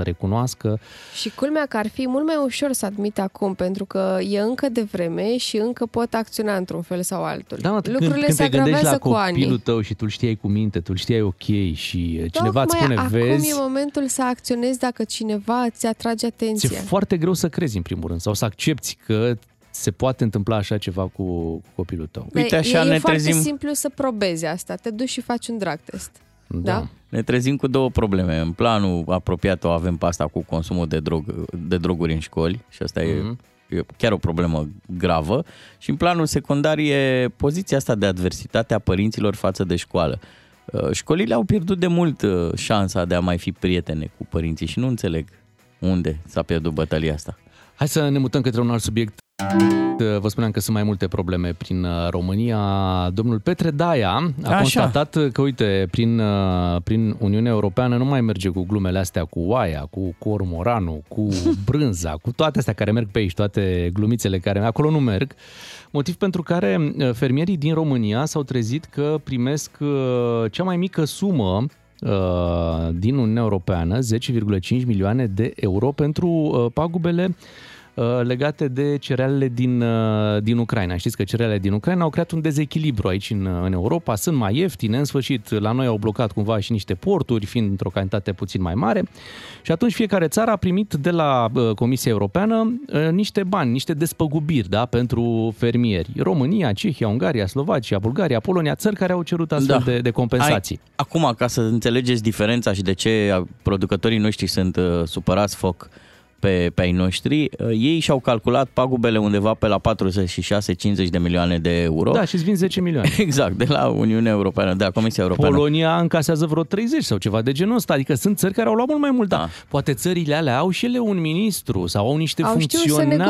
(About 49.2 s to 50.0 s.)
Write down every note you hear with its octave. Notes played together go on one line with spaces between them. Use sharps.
G2
A2 E4
A#2
C3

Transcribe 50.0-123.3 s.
Vă spuneam că sunt mai multe probleme prin uh, România. Domnul Petre Daia a Așa. constatat că, uite, prin, uh, prin Uniunea Europeană nu mai merge cu glumele astea cu oaia, cu cormoranul, cu brânza, cu toate astea care merg pe aici, toate glumițele care acolo nu merg. Motiv pentru care uh, fermierii din România s-au trezit că primesc uh, cea mai mică sumă uh, din Uniunea Europeană, 10,5 milioane de euro pentru uh, pagubele uh, legate de cerealele din, uh, din Ucraina. Știți că cerealele din Ucraina au creat un dezechilibru aici în, uh, în Europa, sunt mai ieftine, în sfârșit la noi au blocat cumva și niște porturi, fiind într-o cantitate puțin mai mare și atunci fiecare țară a primit de la uh, Comisia Europeană uh, niște bani, niște despăgubiri da, pentru fermieri. România, Cehia, Ungaria, Slovacia, Bulgaria, Polonia, țări care au cerut astfel Da. de, de compensații. Hai, acum, ca să înțelegeți diferența și de ce producătorii noștri sunt uh, supărați foc pe, pe ai noștri, uh, ei și-au calculat pagubele undeva pe la 46-50 de milioane de euro. Da, și îți vin 10 milioane. Exact, de la Uniunea Europeană, de la Comisia Europeană. Polonia încasează vreo 30 sau ceva de genul ăsta. Adică sunt țări care au luat mult mai mult, da. Da. Poate țările alea au și ele un ministru sau au niște Au știut să funcționari,